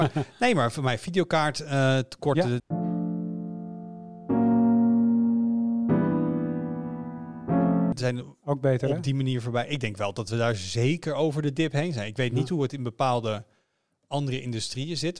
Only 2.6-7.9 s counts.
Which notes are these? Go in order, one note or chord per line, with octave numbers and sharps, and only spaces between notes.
F3 A3 D4 F4
A#2 F#3 A#3 C#4
E3 G3 B3 D4
C3 F3 A3 C#4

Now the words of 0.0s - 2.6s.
Maar nee, maar voor mij videokaart eh, tekorten Ja.